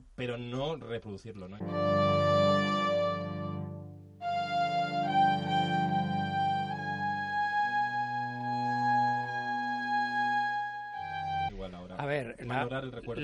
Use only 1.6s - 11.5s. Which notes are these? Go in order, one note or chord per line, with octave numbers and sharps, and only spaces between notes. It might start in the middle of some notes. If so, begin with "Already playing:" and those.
Already playing: G2 D3 F3
D5
G2 D3 F3 F5
G5
G5
G5
G#5
B2
G#5
G#5
F2 D#3 G5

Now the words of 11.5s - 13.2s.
Igual ahora. A ver, la- Valorar el recuerdo.